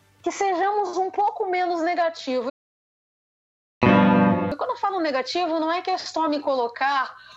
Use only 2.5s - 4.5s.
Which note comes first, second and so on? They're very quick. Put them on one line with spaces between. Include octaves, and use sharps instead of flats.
B2 G2 F3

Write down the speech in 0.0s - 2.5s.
Que sejamos um pouco menos negativo.